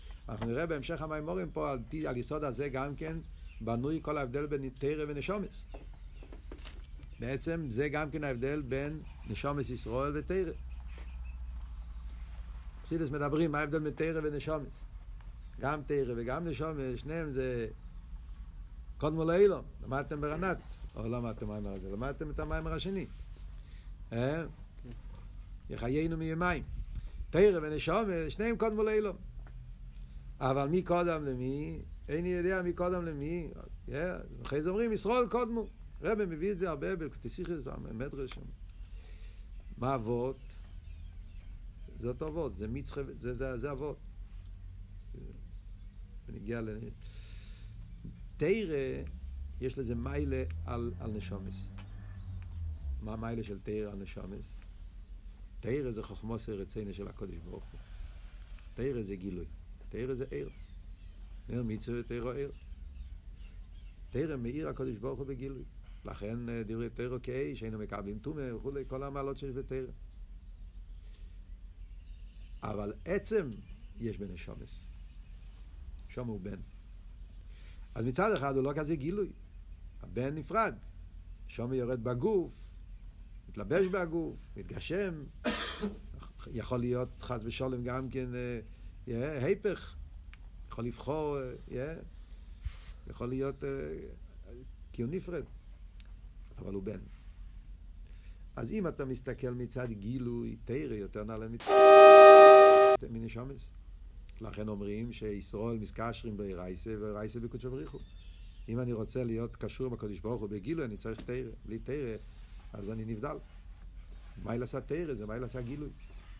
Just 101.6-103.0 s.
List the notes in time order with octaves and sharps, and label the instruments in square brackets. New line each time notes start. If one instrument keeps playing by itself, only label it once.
[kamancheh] G4 D#5